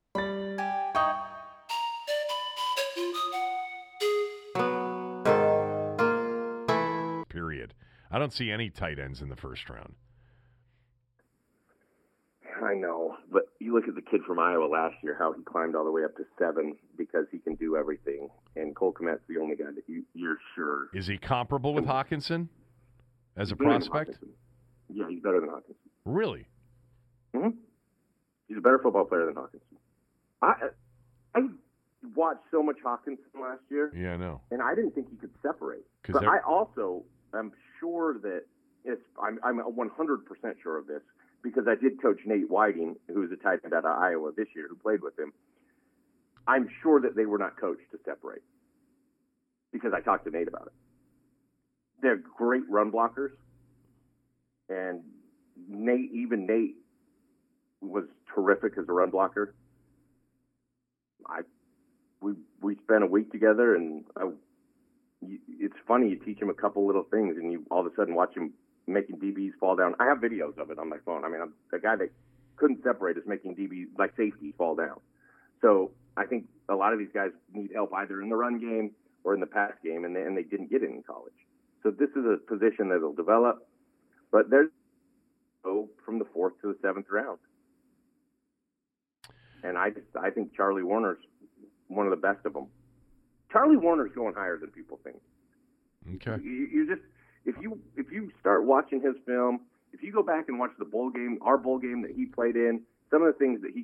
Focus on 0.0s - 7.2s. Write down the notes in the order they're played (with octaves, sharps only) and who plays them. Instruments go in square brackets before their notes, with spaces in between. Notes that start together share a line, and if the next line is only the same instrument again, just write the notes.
[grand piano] G3 A6 [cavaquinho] B5
[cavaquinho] G4 G#5
[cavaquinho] D#4 E4 G5 [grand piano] C#6 D#6 G6
[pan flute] A#5
D5
B5
B5
C#5
F4
D#6
F#5
G#4
[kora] F#3 B3
G#2 D#3 A4
A#3 F4
E3 A3 E4 A4